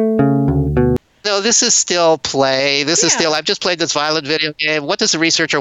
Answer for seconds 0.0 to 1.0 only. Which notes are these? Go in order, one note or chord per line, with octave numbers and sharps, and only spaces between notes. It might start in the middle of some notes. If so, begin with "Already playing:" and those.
Already playing: A3
C#3
D2
B2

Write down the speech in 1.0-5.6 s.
know, this is still play. This is still, I've just played this violent video game. What does the researcher